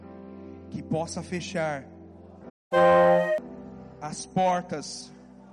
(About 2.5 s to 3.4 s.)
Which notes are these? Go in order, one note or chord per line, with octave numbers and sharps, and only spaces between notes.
F3 C5 D#5 G5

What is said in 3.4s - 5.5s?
as portas